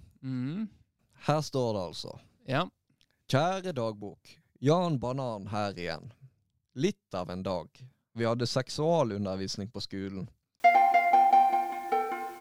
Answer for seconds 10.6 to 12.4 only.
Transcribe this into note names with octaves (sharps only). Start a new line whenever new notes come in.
F5
F4 G5
F4 F5
F4 G5
F4 G5
F4 G5
F4
A4 G5
F4